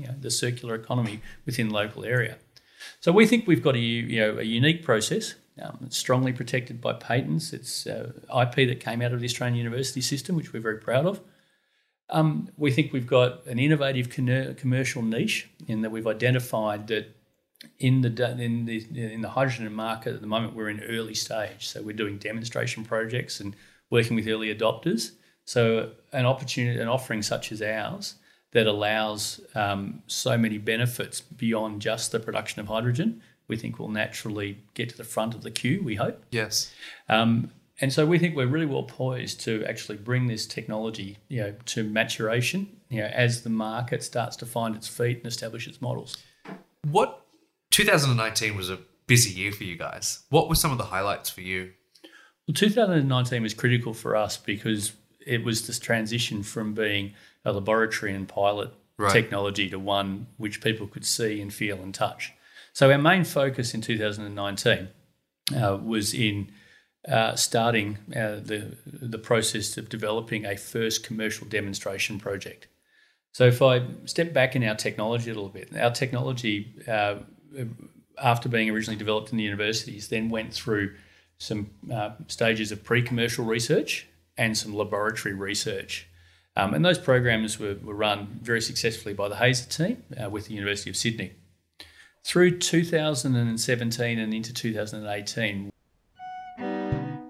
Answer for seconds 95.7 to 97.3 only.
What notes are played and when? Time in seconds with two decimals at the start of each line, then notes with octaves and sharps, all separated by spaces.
96.17 F#5
96.58 G3 B3 D#4
96.92 B2 D3 C#4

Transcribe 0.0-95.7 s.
you know, the circular economy within local area. So we think we've got a you know a unique process. Um, it's strongly protected by patents. It's uh, IP that came out of the Australian university system, which we're very proud of. Um, we think we've got an innovative commercial niche in that we've identified that in the in the in the hydrogen market at the moment we're in early stage. So we're doing demonstration projects and working with early adopters. So an opportunity, an offering such as ours that allows um, so many benefits beyond just the production of hydrogen, we think will naturally get to the front of the queue. We hope. Yes. Um, and so we think we're really well poised to actually bring this technology, you know, to maturation, you know, as the market starts to find its feet and establish its models. What 2019 was a busy year for you guys. What were some of the highlights for you? Well, 2019 was critical for us because it was this transition from being a laboratory and pilot Right. technology to one which people could see and feel and touch. So our main focus in 2019 uh, was in uh, starting uh, the the process of developing a first commercial demonstration project. So if I step back in our technology a little bit, our technology, uh, after being originally developed in the universities, then went through some uh, stages of pre-commercial research and some laboratory research. Um, and those programs were, were run very successfully by the Hazer team uh, with the University of Sydney. Through 2017 and into 2018,